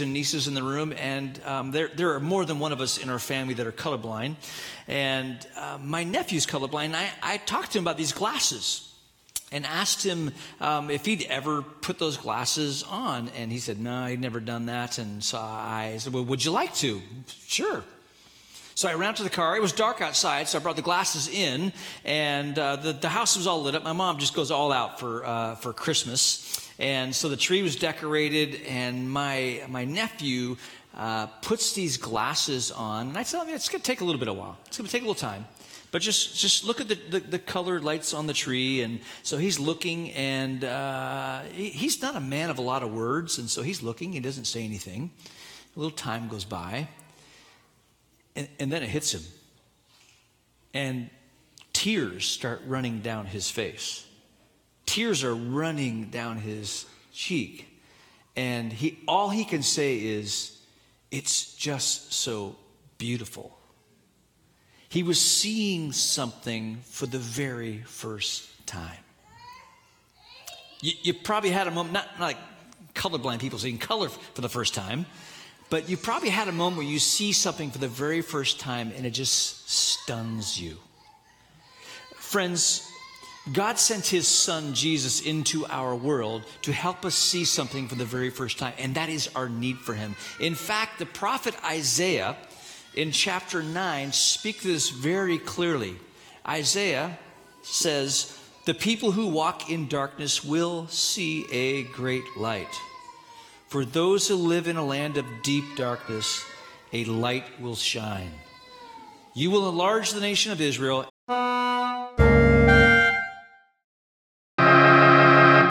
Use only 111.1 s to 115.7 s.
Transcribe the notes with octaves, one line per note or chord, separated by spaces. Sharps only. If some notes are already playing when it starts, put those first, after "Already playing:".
B3
C#2 G2 A#3
F5 G5
C#3 F3 D#5 E5 G5